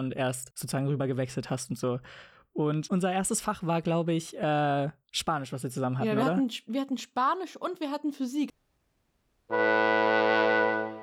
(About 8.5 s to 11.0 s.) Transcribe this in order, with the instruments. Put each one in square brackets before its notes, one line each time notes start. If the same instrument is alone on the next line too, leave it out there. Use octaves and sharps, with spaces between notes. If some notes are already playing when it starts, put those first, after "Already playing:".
[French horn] A2 [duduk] B4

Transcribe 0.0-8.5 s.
und erst sozusagen rüber gewechselt hast und so. Und unser erstes Fach war, glaube ich, äh, Spanisch, was wir zusammen hatten, ja, wir oder? Hatten, wir hatten Spanisch und wir hatten Physik.